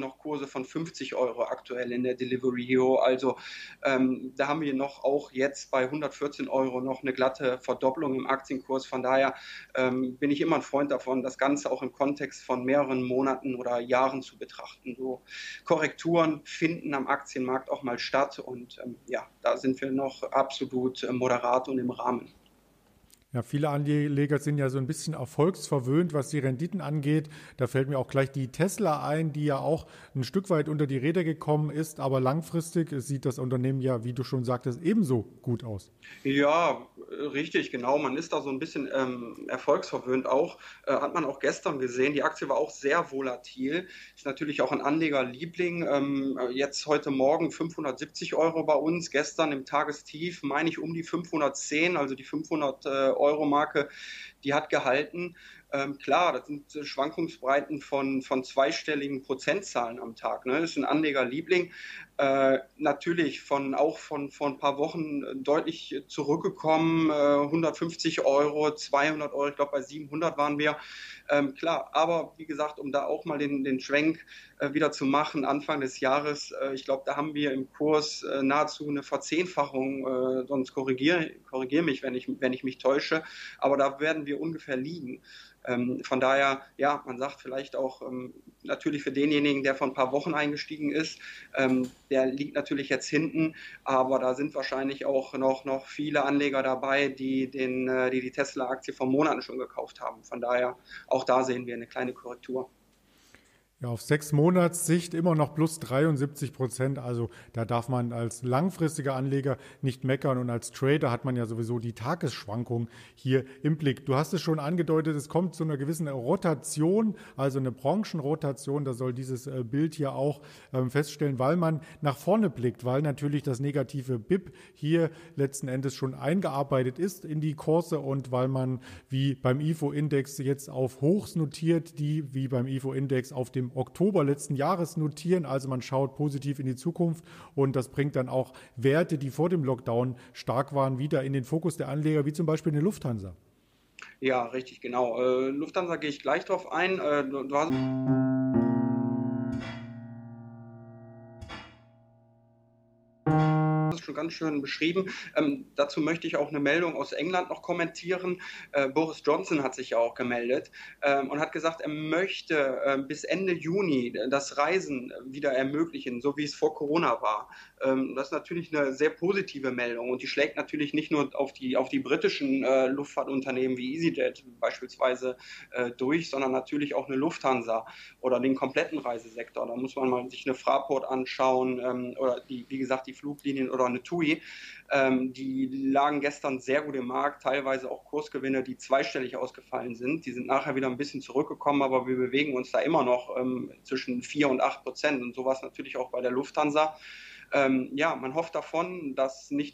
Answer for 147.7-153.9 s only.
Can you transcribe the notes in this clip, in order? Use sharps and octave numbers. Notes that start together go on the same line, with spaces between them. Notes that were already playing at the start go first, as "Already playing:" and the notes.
Already playing: C3
C3
A#2
D#3